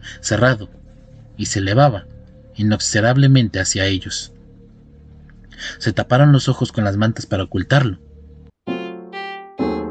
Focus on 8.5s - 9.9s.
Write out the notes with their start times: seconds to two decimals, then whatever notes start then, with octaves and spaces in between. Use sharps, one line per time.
8.67 F#3 A3 C4 F4
9.13 G4
9.59 D#2 D#3 F#3 A3 C4 G#4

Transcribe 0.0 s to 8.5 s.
cerrado, y se elevaba inobservablemente hacia ellos. Se taparon los ojos con las mantas para ocultarlo.